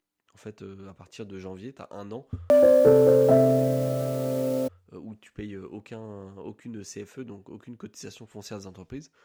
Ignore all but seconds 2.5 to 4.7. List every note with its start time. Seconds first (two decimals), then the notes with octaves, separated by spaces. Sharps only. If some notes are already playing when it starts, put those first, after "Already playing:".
Already playing: C4 D5
2.63 C5
2.85 C3 A4
3.07 C5
3.29 C3 E5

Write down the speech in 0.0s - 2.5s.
En fait, à partir de janvier, tu as un an